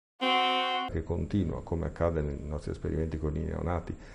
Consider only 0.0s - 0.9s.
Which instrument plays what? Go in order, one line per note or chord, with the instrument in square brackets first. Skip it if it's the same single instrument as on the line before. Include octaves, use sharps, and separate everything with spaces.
[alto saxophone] C4 [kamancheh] F#4